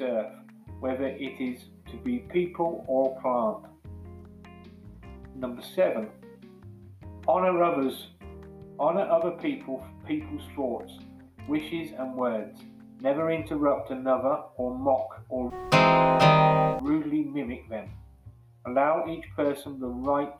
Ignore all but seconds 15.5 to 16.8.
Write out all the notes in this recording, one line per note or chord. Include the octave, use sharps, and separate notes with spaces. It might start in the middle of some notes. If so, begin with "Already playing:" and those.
Already playing: F#4
E3 G#3 C4 D#4
D#3 G3 C4 D#4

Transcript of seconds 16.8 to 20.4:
rudely mimic them. Allow each person the right